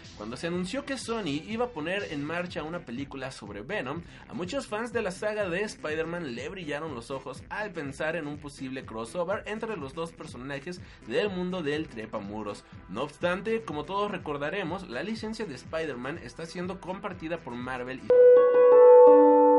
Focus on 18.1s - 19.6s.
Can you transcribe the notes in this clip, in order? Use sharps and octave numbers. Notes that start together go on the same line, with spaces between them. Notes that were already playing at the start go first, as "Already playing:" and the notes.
Already playing: B4
C#5
B4
A4
D4